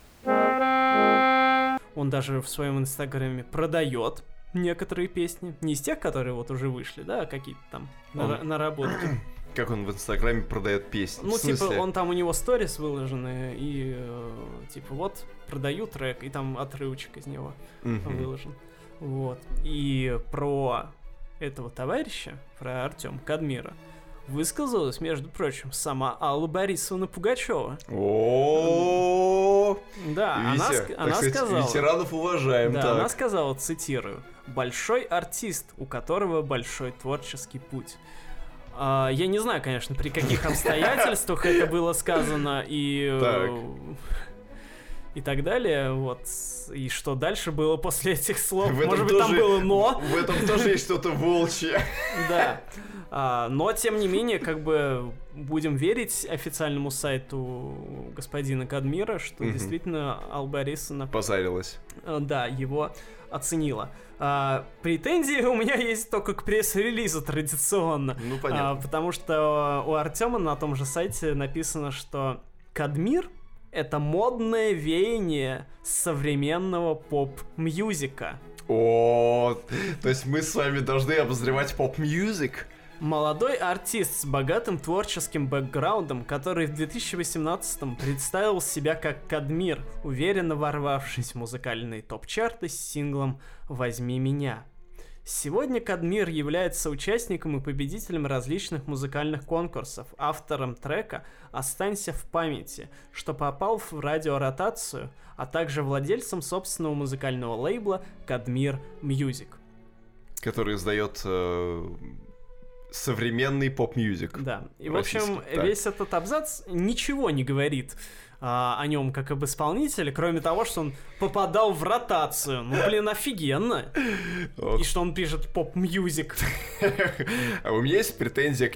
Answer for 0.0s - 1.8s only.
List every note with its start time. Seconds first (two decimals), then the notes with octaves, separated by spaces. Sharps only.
0.24 A#2 G#3 C4
0.58 C4
0.92 A#2 G#3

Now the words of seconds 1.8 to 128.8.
Он даже в своем инстаграме продает некоторые песни. Не из тех, которые вот уже вышли, да, а какие-то там Он- нара- наработки. Как он в Инстаграме продает песни? Ну, типа, он там у него сторис выложены, и э, типа вот продаю трек, и там отрывочек из него выложен. Вот. И про этого товарища, про Артем Кадмира, высказалась, между прочим, сама Алла Борисовна Пугачева. О, Да, она, она сказала. ветеранов уважаем, Да, она сказала, цитирую, «Большой артист, у которого большой творческий путь». А, я не знаю, конечно, при каких обстоятельствах это было сказано и... И так далее, вот. И что дальше было после этих слов? В Может быть, там тоже- было «но», В этом тоже есть что-то волчье. да. А, но, тем не менее, как бы будем верить официальному сайту господина Кадмира, что действительно Алла Борисовна Позарилась. Э, да, его оценила. А, претензии у меня есть только к пресс-релизу традиционно. Ну, А, понятно. потому что у Артема на том же сайте написано, что Кадмир это модное веяние современного pop music а. О, то есть мы с вами должны обозревать pop music? Молодой артист с богатым творческим бэкграундом, который в 2018-м представил себя как Кадмир, уверенно ворвавшись в музыкальные топ-чарты с синглом «Возьми меня». Сегодня Кадмир является участником и победителем различных музыкальных конкурсов, автором трека «Останься в памяти», что попал в радиоротацию, а также владельцем собственного музыкального лейбла «Кадмир Music». Который издает э, современный pop music. Да. И, в общем, так. весь этот абзац ничего не говорит а, о нем как об исполнителе, кроме того, что он попадал в ротацию. Ну, блин, офигенно. Вот. И что он пишет pop music. А у меня есть претензия к